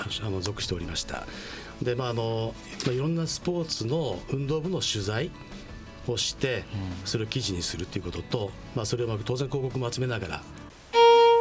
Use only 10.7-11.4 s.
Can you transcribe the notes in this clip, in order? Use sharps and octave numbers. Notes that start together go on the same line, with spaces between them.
A#4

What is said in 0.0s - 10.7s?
あの属しておりました。でまああのまあ、いろんなスポーツの運動部の取材をしてそれを記事にするっていうことと、まあ、それをまあ当然広告も集めながら